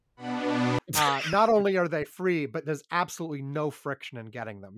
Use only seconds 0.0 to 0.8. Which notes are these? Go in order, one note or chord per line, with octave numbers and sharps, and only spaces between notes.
B2 B3 D4 F#5 B5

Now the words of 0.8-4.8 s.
uh, not only are they free, but there's absolutely no friction in getting them.